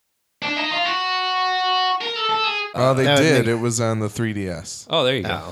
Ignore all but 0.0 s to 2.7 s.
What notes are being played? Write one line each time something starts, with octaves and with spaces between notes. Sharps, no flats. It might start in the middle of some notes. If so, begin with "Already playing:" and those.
D4
D#4
F4
F#4
A#4
A4
A4
G#4